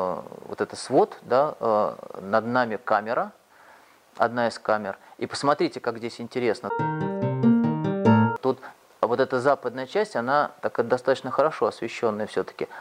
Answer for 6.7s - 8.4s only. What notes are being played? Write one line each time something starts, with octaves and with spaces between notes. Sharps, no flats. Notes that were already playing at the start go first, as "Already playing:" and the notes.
Already playing: A#4
D#3
G3
C3
A#3
D#3
G3
A2 A#4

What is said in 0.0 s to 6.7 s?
вот это свод, да, э, над нами камера, одна из камер. И посмотрите, как здесь интересно.